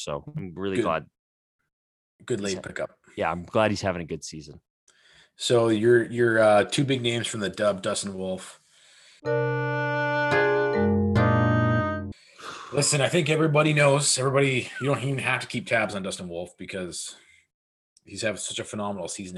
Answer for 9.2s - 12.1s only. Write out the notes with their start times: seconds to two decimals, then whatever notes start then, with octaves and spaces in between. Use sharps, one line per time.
9.25 C3 D4 A#4 D5
10.31 F4 G#4
10.73 F#2 G#3 A#4
11.15 A#2 A#3 D4 D#4 F4